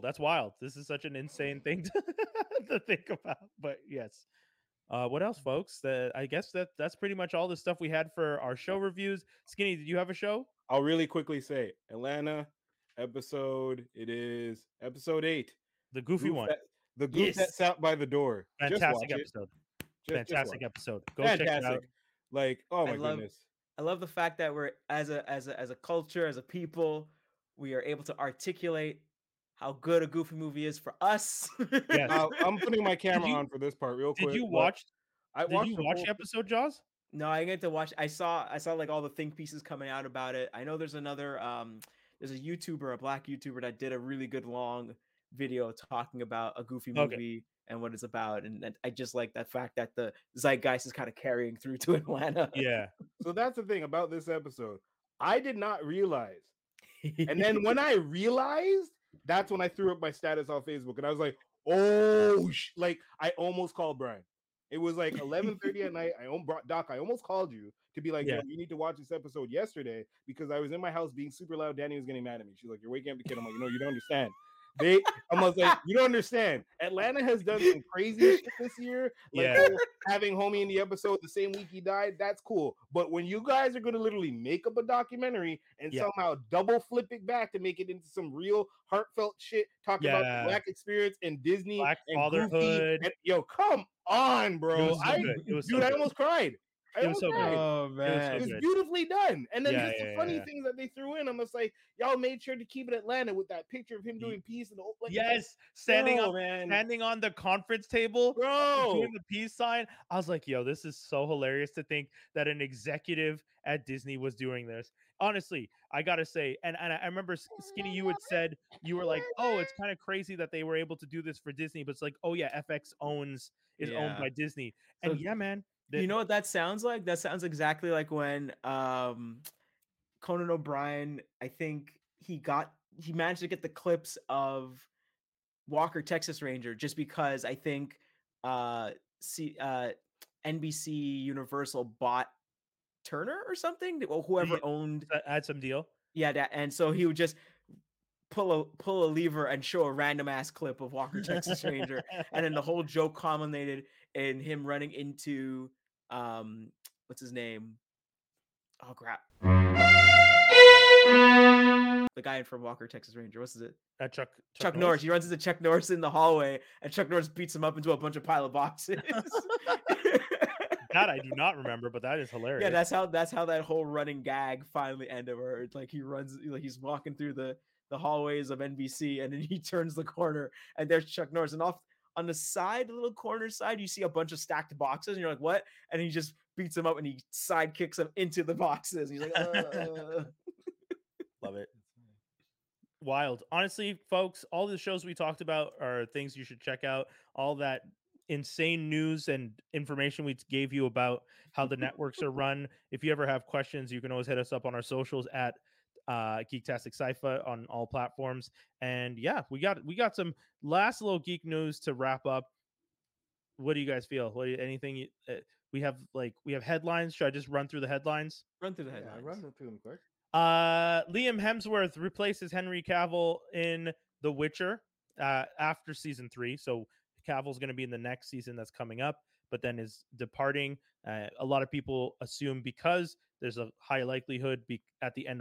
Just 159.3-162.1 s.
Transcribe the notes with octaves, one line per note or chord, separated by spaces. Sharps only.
F#2
F5
B4
B3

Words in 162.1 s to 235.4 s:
The guy in from walker texas ranger. What's it Uh, Chuck, chuck, norris. he runs into chuck norris in the hallway and chuck norris beats him up into a bunch of pile of boxes. That I do not remember, but that is hilarious. yeah that's how that's how that whole running gag finally ended where it's like he runs like he's walking through the the hallways of nbc and then he turns the corner and there's chuck norris. And off on the side the little corner side you see a bunch of stacked boxes and you're like what? And he just beats him up and he side kicks him into the boxes he's like "Uh." Love it. Wild. Honestly, folks, all the shows we talked about are things you should check out. All that insane news and information we gave you about how the networks are run. If you ever have questions, you can always hit us up on our socials at uh Geektastic Cypher on all platforms. And yeah, we got we got some last little geek news to wrap up. What do you guys feel? What do you, anything you, uh, we have like we have headlines? Should I just run through the headlines? run through the Yeah, headlines run through them quick. Uh, Liam Hemsworth replaces Henry Cavill in The Witcher uh, after season three. So Cavill's going to be in the next season that's coming up, but then is departing. Uh, a lot of people assume because there's a high likelihood be- at the end